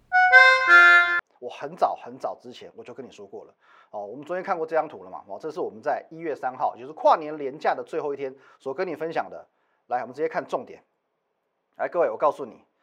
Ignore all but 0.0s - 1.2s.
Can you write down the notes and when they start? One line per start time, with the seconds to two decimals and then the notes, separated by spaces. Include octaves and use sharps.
0.13 F#5
0.32 C5
0.68 F4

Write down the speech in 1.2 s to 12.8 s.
我很早很早之前我就跟你说过了。哦，我们昨天看过这张图了嘛？哦，这是我们在一月三号，也就是跨年连假的最后一天所跟你分享的。来，我们直接看重点。来，各位，我告诉你，